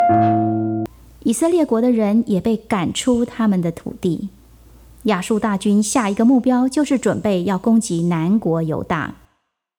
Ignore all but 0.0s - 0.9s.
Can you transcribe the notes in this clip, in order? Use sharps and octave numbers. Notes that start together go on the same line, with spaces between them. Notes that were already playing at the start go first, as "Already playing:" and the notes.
Already playing: F5
A2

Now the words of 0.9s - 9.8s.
以色列国的人也被赶出他们的土地。亚述大军下一个目标就是准备要攻击南国犹大。